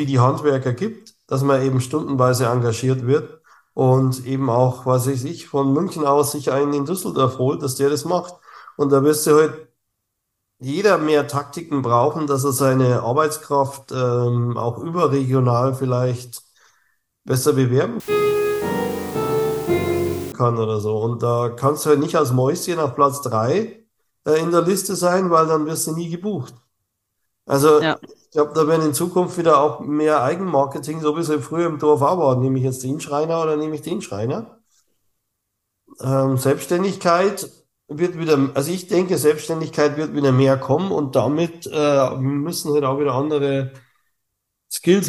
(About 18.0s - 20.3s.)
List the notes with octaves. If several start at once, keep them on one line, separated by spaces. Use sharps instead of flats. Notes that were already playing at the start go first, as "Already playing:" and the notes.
E2 C3 F3 G#4
F2 D3 G3 B3 A#4
D2 C3 D#3 A4
F#1 F#2 C#3 E3 F4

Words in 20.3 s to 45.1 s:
kann oder so. Und da kannst du halt nicht als Mäuschen auf Platz drei äh, in der Liste sein, weil dann wirst du nie gebucht. Also Ja, ich glaube, da werden in Zukunft wieder auch mehr Eigenmarketing, so wie es früher im Dorf auch war. Nehme ich jetzt den Schreiner oder nehme ich den Schreiner? Ähm, Selbstständigkeit wird wieder, also ich denke, Selbstständigkeit wird wieder mehr kommen und damit äh, müssen halt auch wieder andere Skills